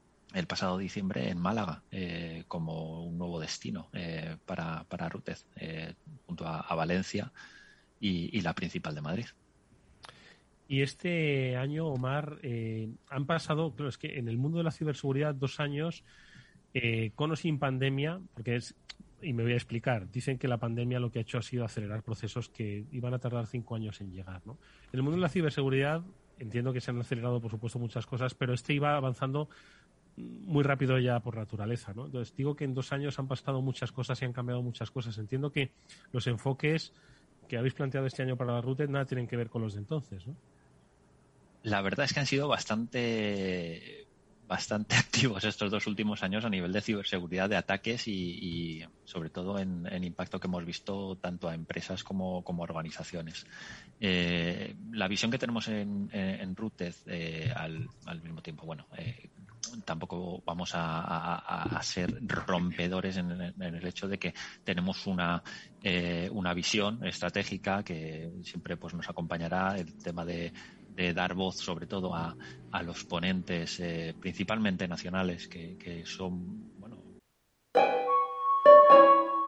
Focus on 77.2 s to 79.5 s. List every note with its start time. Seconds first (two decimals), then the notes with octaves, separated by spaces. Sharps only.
77.75 B4 G5 G#5
78.07 C#6
78.66 D5
78.90 E4 C#5 G#5
79.27 C#6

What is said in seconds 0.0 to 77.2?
el pasado diciembre en Málaga, eh, como un nuevo destino eh, para, para Rutez, junto a, Valencia y, y, la principal de Madrid. Y este año, Omar, han pasado, claro, es que en el mundo de la ciberseguridad, dos años, con o sin pandemia, porque es y me voy a explicar. Dicen que la pandemia lo que ha hecho ha sido acelerar procesos que iban a tardar cinco años en llegar. ¿no? En el mundo de la ciberseguridad entiendo que se han acelerado, por supuesto, muchas cosas, pero este iba avanzando muy rápido ya por naturaleza. ¿no? Entonces, digo que en dos años han pasado muchas cosas y han cambiado muchas cosas. Entiendo que los enfoques que habéis planteado este año para la Routed nada tienen que ver con los de entonces. ¿no? La verdad es que han sido bastante bastante activos estos dos últimos años a nivel de ciberseguridad, de ataques y, sobre todo en, en, impacto que hemos visto tanto a empresas como, como organizaciones. Eh, la visión que tenemos en, en, Rooted eh, al, al, mismo tiempo, bueno, eh, tampoco vamos a, ser rompedores en, el hecho de que tenemos una, una visión estratégica que siempre pues nos acompañará el tema de, dar voz sobre todo a, a los ponentes eh, principalmente nacionales que, son bueno